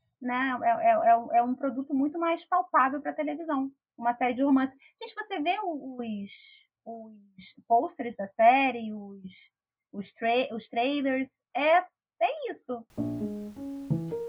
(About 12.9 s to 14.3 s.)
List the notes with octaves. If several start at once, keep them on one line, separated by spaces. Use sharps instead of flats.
A#1
G#3
C#4
E3
A#4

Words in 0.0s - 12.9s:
né? É, é, é, é, um produto muito mais palpável para televisão. Uma série de romance. Gente, você vê os, os posters da série, os, os, tra os trailers, é, é isso.